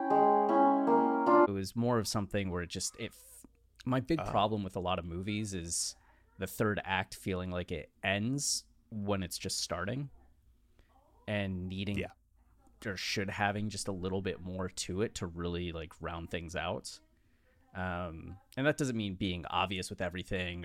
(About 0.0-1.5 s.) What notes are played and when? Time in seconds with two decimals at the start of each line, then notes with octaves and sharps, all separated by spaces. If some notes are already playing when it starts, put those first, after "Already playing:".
Already playing: C#4 E4 G5
0.10 G#3
0.49 C#4 E4
0.87 A#3
1.26 D4 F4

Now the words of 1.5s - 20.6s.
it was more of something where it just it. My big uh, problem with a lot of movies is the third act feeling like it ends when it's just starting, and needing yeah. or should having just a little bit more to it to really like round things out. Um, and that doesn't mean being obvious with everything